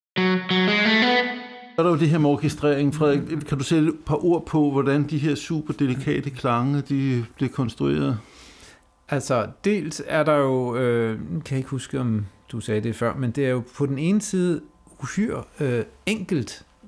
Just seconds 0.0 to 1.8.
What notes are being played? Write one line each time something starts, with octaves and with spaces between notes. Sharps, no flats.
F#3
F#3
G#3
A3
B3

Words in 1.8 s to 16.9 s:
er der jo det her med orkestrering. Frederik, kan du sætte et par ord på, hvordan de her super delikate klange, de bliver konstrueret? Altså, dels er der jo, øh, kan jeg ikke huske, om du sagde det før, men det er jo på den ene side uhyre øh, enkelt.